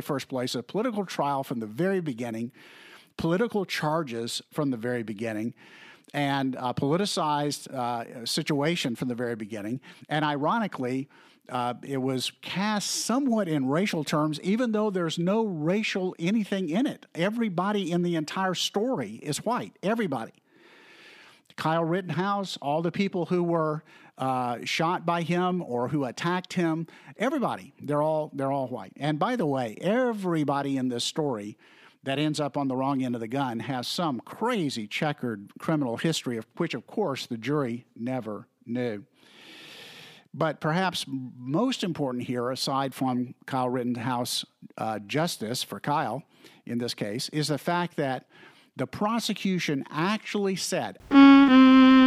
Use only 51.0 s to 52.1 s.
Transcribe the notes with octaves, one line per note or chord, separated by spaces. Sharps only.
C#4
C4